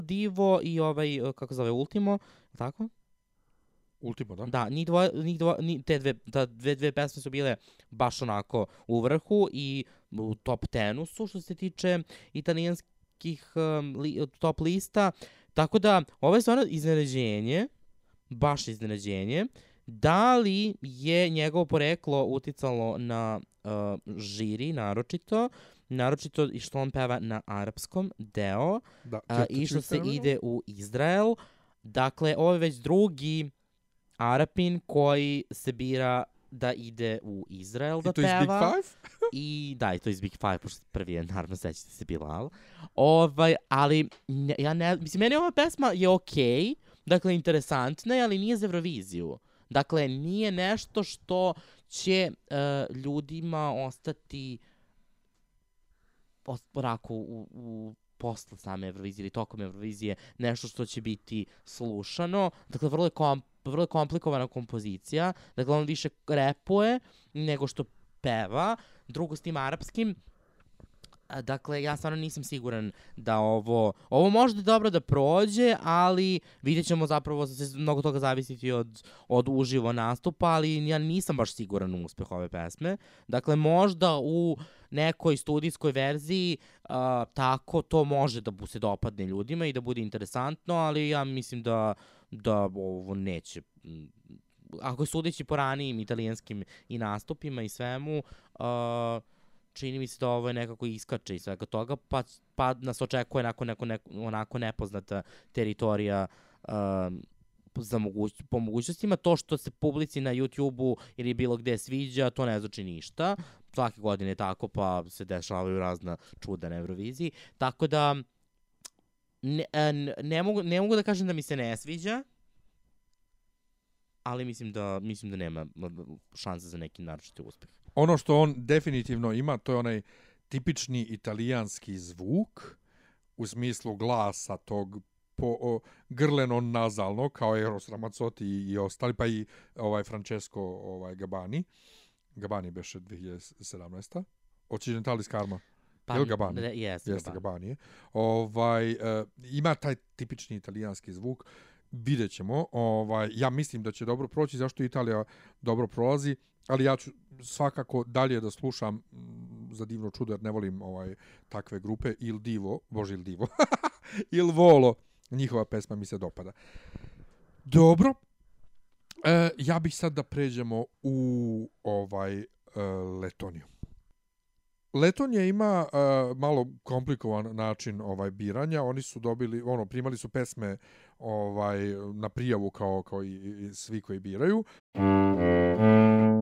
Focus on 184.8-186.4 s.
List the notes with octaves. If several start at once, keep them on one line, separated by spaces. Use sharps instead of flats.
G2
F2
A2